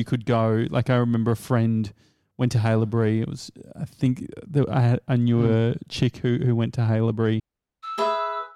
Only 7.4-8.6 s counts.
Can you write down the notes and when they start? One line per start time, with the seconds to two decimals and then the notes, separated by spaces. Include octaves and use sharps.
7.83 E6
7.98 G#4 B4 E5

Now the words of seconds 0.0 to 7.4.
could go. Like I remember a friend went to Haileybury. It was I think there, I, had, I knew a chick who who went to Haileybury.